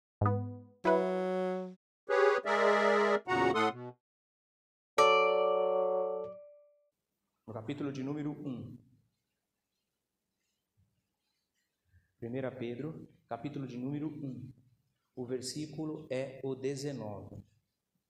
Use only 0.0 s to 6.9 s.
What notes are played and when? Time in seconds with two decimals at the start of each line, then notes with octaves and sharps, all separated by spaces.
0.21 G#2 B3
0.85 F#3 E4 B4
2.09 G4 G#4 B4 C#5
2.45 G#3 G#4 A#4 D5 E5
3.28 E2 A#2 C#3 F#4 F#5 A#5
3.55 A2 A3 A4 F#5 C6 D#6
3.71 B2
4.98 F#3 A4 D5